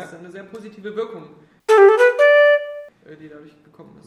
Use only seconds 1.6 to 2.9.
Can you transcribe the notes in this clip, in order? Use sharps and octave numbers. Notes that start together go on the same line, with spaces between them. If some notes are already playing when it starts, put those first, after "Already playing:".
A4
G4
A4
B4
D5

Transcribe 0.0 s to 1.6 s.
ist eine sehr positive Wirkung,